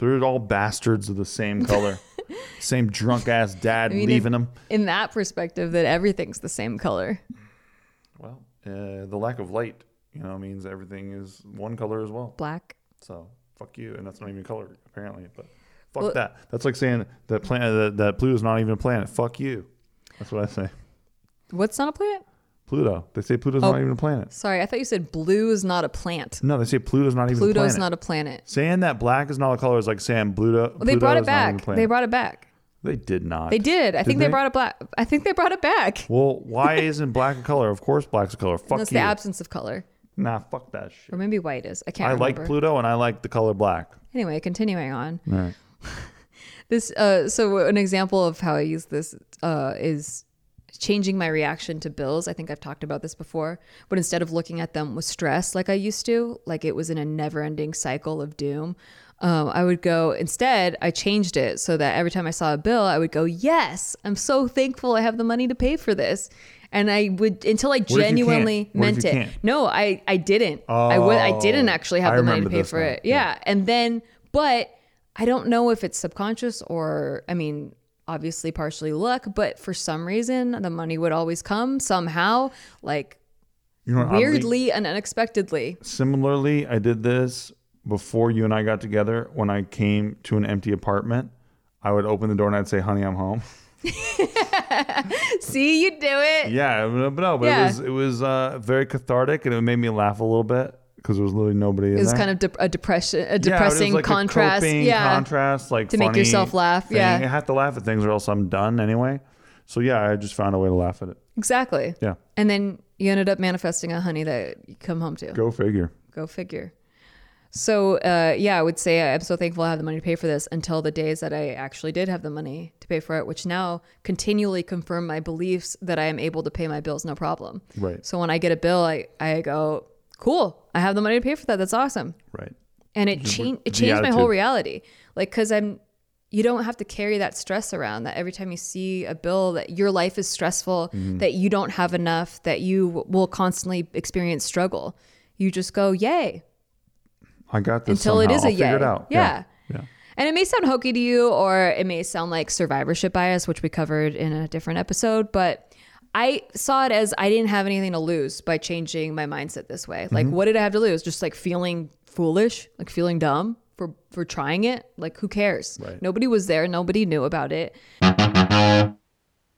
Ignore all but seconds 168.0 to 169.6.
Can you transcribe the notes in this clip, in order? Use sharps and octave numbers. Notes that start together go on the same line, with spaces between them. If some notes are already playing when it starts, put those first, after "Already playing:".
F#2
G#2
F#2
G#2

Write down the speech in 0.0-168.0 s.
They're all bastards of the same color. same drunk ass dad mean, leaving them. In that perspective, that everything's the same color. Well, uh, the lack of light, you know, means everything is one color as well. Black. So fuck you, and that's not even color apparently. But fuck Well- that. That's like saying that planet that, that Pluto's not even a planet. Fuck you. That's what I say. What's not a plant? Pluto. They say Pluto's Oh. not even a planet. Sorry, I thought you said blue is not a plant. No, they say Pluto's not even a Pluto's planet. not a planet. Saying that black is not a color is like saying Pluto. Well, they brought it back. They brought it back. They did not. They did. I think they? they? brought it back. I think they brought it back. Well, why isn't black a color? Of course, black's a color. Fuck That's you. the absence of color, nah, fuck that shit. or maybe white is. I can't I remember. like Pluto and I like the color black. Anyway, continuing on. All right. This uh so an example of how I use this uh is changing my reaction to bills. I think I've talked about this before, but instead of looking at them with stress like I used to, like it was in a never-ending cycle of doom, um, I would go instead. I changed it so that every time I saw a bill, I would go, "Yes, I'm so thankful I have the money to pay for this." And I would until I if you can't? genuinely meant it. can't? No, I I didn't. I would I didn't Oh, actually have I the money to pay for now. it. Yeah. And then but I don't know if it's subconscious or I mean obviously partially luck, but for some reason the money would always come somehow like You know, oddly- weirdly and unexpectedly. Similarly, I did this before you and I got together. When I came to an empty apartment, I would open the door and I'd say, "Honey, I'm home." See, you do it. Yeah, but no, but Yeah. it was it was uh, very cathartic and it made me laugh a little bit because there was literally nobody in It was there. kind of de- a depression, a Yeah, it was depressing like contrast. coping yeah. contrast, like To make yourself laugh, thing. yeah. I have to laugh at things or else I'm done anyway. So yeah, I just found a way to laugh at it. Exactly. Yeah, And then you ended up manifesting a honey that you come home to. go figure. Go figure. So uh, yeah, I would say I'm so thankful I have the money to pay for this until the days that I actually did have the money to pay for it, which now continually confirm my beliefs that I am able to pay my bills no problem. Right. So when I get a bill, I, I go, cool, I have the money to pay for that. That's awesome. Right. And it changed it changed my whole reality. Like cuz I'm you don't have to carry that stress around that every time you see a bill that your life is stressful, Mm-hmm. that you don't have enough, that you will constantly experience struggle. You just go, "Yay." I got this until it somehow. is a I'll figure yay. it out. Yeah. yeah. And it may sound hokey to you, or it may sound like survivorship bias, which we covered in a different episode. But I saw it as I didn't have anything to lose by changing my mindset this way. Like, Mm-hmm. what did I have to lose? Just like feeling foolish, like feeling dumb for for trying it. Like, who cares? Right. Nobody was there. Nobody knew about it.